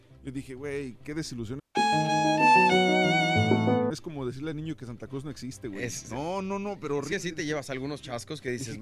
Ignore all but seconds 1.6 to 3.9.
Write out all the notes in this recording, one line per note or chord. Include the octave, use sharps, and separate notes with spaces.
A3 G#5
D#3
D#3 G#5
D#4
B3 A5
F#3
F#3 F#5
D#4
E3
D#4
A2
A3
B3